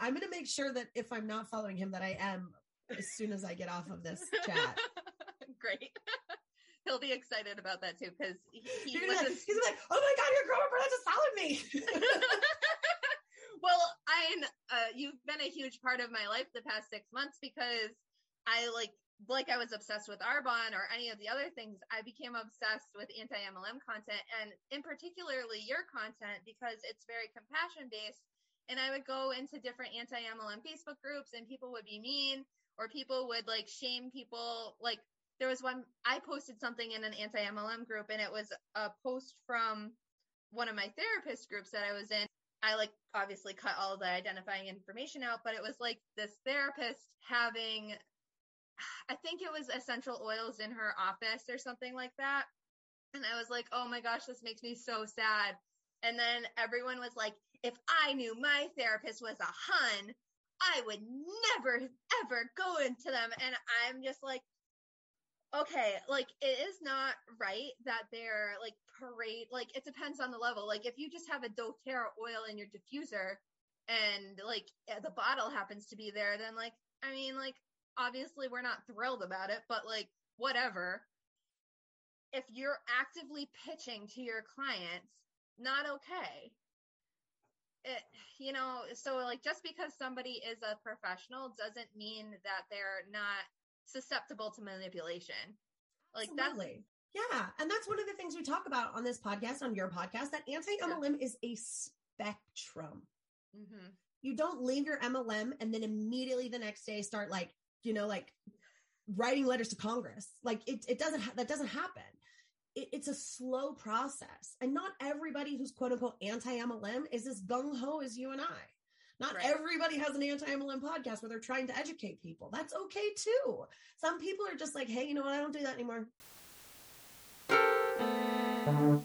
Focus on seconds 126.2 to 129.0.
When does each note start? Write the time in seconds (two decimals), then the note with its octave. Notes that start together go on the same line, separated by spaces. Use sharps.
127.49 G4 A4 A#4 C5
127.98 A3 B3
128.66 D3